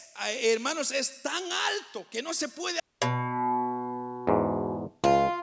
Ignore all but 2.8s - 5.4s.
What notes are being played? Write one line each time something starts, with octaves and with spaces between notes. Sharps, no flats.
B2
E2 G#2
C#2 F4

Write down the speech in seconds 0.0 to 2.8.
hermanos, es tan alto que no se puede